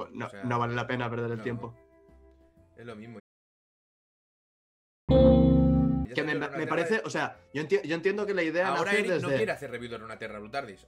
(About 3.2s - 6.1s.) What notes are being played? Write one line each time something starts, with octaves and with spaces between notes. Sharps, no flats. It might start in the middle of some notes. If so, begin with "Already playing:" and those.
C#2 C#3 E3 A#3 C4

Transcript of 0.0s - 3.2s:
pues no, o sea, no vale la pena perder el no. tiempo. Es lo mismo.